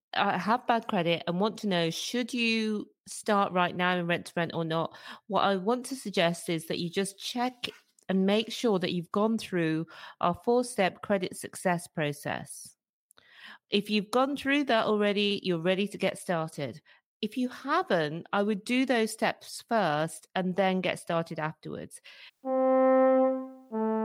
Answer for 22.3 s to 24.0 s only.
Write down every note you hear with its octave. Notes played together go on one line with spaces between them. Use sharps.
C4
A3